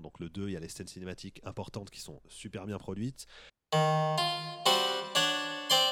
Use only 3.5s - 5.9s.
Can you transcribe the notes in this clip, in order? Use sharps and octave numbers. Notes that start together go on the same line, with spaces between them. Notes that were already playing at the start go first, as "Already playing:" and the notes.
D#3
F4
G3 C4 F#4 F#5
D4 C#5 F#5
C4 D5 C6